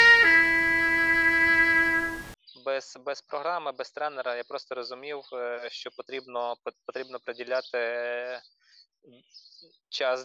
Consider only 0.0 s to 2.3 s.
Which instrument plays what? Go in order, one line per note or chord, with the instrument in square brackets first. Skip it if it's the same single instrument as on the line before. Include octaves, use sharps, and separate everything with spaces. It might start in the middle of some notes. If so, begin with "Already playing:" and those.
Already playing: [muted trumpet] A#4
E4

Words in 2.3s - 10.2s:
Без без програми, без тренера я просто розумів, е, що потрібно потрібно приділяти час